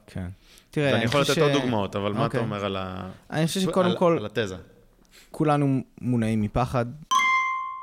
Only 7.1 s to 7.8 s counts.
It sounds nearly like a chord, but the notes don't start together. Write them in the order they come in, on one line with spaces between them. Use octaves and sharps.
C6 C#6 C7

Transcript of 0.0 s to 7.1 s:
כן. תראה, אני יכול לתת ש... עוד דוגמאות, אבל okay. מה אתה אוקיי. אומר על, ה... אני חושב שקודם על, כל, על התזה? כולנו מונעים מפחד,